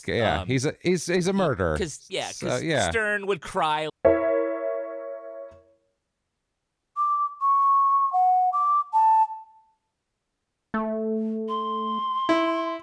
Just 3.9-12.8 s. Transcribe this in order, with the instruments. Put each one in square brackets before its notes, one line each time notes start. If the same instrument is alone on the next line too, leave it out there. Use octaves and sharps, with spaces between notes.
[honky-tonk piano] E4 A#4 C#5 E5
[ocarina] D6
C#6
F#5
D6
A5
[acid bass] A3
[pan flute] C6
[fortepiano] E4